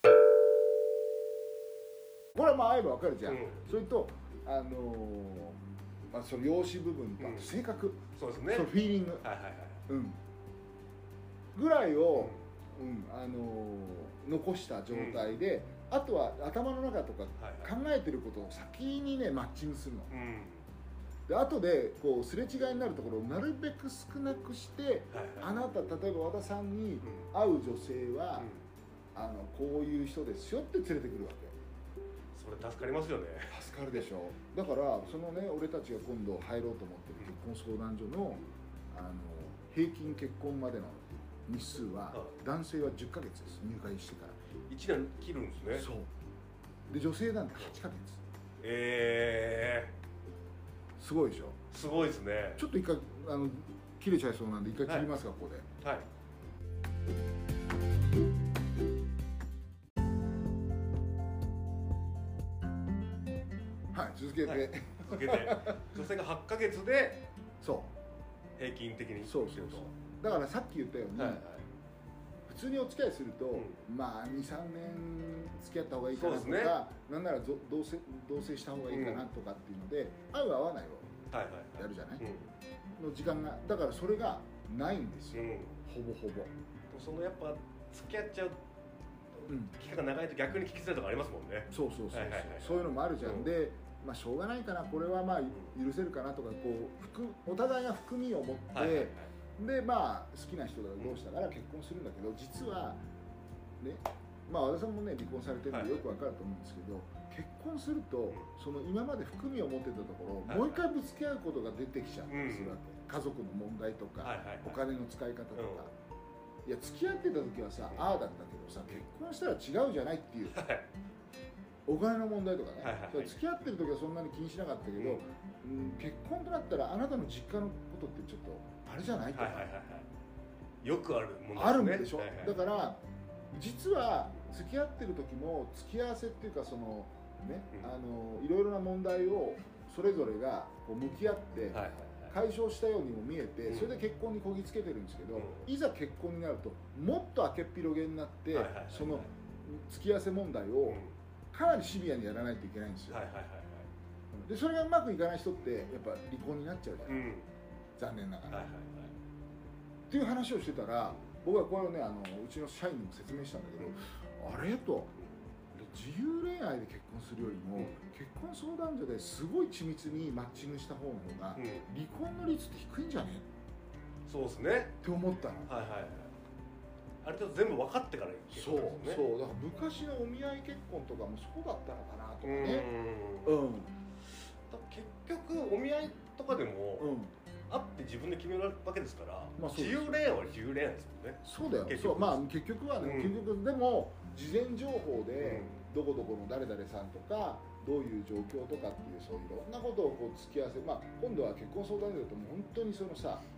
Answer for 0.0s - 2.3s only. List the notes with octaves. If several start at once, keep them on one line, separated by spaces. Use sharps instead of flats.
A4 B4 D5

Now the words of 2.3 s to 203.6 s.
これはまあ会えば分かるじゃん、うん。それとあのーまあ、その容姿部分とあうん。と性格、そうですね。そのフィーリング、はいはいはい。うん、ぐらいを、うん。あのー残した状態で、あとは頭の中とか考えてることを先にねマッチングするの。うん。で後でこうすれ違いになるところをなるべく少なくしてはいはい。あなた例えば和田さんにうん。会う女性は、うん。あのこういう人ですよって連れてくるわそれ助かりますよね。け助かるでしょ。だからそのね俺たちが今度入ろうと思ってる結婚相談所のあの平均結婚までの 日数はは男性は10ヶ月です。入会してから。1年切るんですね。そう。で女性なんて8ヶ月。えすごいでしょ？ー、すごいですね。ちょっと一回あの切れちゃいそうなんで一回切りますか、ここで。はい。はい続けて、はい。続けて。女性が8ヶ月で そ平均的に。うそうそうそうだからさっき言ったように、はいはい。普通にお付き合いすると、うまあ23年付き合った方がいいかなとか、ね。なんならぞ同棲同棲した方がいいかなとかっていうので、合う合わないをはいはいはい。やるじゃない、うん。の時間がだからそれがないんですよ、うん。ほぼほぼ、そのやっぱ付き合っちゃううん、期間が長いと逆に聞きづらいとかありますもんね。そうそうそうそう、はいはいはいそういうのもあるじゃん、うん。でまあしょうがないかな。これはまあ許せるかなとかこう含お互いが含みを持って、はいはいはいでまあ好きな人が同士だから結婚するんだけど実はねまあ和田さんもね離婚されてるんでよくわかると思うんですけど、結婚するとん。その今まで含みを持ってたところをはい。もう一回ぶつけ合うことが出てきちゃったりするわけ、うん家族の問題とか、はいはいはい。お金の使い方とか、いや付き合ってた時はさああだったけどさ結婚したら違うじゃないっていう。はいお金の問題とかね、はいはい付き合ってる時はそんなに気にしなかったけど、うん。うん結婚となったらあなたの実家のことってちょっとあれじゃないとか、はいはいはいはい。よくあるものあるんでしょ、はいはい。だから実は付き合ってる時も付き合わせっていうかそのね、うん。あのいろいろな問題をそれぞれがこう向き合ってはいはいはい。解消したようにも見えて、うん。それで結婚にこぎつけてるんですけど、うん。いざ結婚になるともっと明けっぴろげになって、はいはいはいはい。その付き合わせ問題うん。をかなりシビアにやらないといけないんですよ、はいはいはいはい。でそれがうまくいかない人ってやっぱ離婚になっちゃうじゃない、うん。残念ながら、はいはいはい。っていう話をしてたら僕はこれをねあのうちの社員にも説明したんだけど、あれ？と。自由恋愛で結婚するよりも、うん。結婚相談所ですごい緻密にマッチングした方の方が、うん。離婚の率って低いんじゃね？そうですね。って思ったの、はいはいはいある程度全部分かってから結そうね。そうだから昔のお見合い結婚とかもそうだったのかなとかうん。ねうん。だ結局お見合いとかでもうん。会って自分で決めるわけですから、まあそうです自由恋愛は自由恋愛ですもんね。そうだよ。結局。そう。まあ結局はね、うん。結局でも事前情報で、うん。どこどこの誰々さんとかどういう状況とかっていうそういういろんなことをこう付き合わせまあ今度は結婚相談所だともう本当にそのさ